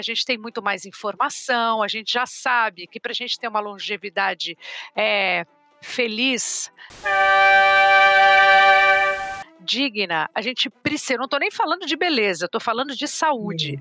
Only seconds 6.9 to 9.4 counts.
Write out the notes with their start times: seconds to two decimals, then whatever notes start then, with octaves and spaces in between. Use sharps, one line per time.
7.06 G4 D5 G5